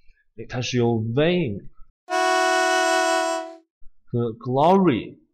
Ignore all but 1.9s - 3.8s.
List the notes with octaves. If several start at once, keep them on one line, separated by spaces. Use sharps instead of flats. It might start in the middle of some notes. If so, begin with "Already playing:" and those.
E4 F#4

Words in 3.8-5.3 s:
和 glory